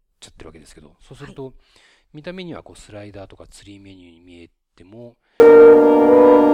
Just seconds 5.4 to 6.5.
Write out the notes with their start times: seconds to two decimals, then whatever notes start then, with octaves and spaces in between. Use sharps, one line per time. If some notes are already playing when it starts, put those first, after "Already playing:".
Already playing: B2 A#3 D4 A#4
5.76 A#4
6.07 B4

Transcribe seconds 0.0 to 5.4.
ちゃってるわけですけど、そうすると、見た目にはこうスライダーとかツリーメニューに見えても、